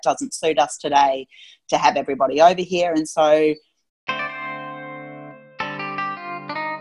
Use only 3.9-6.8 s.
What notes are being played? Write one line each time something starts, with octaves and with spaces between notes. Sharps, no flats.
D3 A3 C4 C5
D5
C5
D3 G3 C4 A4
G4
G4
F4
D4
D#4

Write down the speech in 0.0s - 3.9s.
doesn't suit us today to have everybody over here," and so